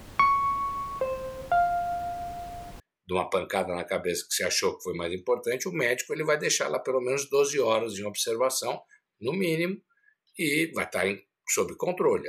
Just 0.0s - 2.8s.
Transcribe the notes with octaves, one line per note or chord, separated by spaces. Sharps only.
C#6
C5
F5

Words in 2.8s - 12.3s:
de uma pancada na cabeça que você achou que foi mais importante, o médico ele vai deixar lá pelo menos 12 horas de observação, no mínimo, e vai estar em, sob controle.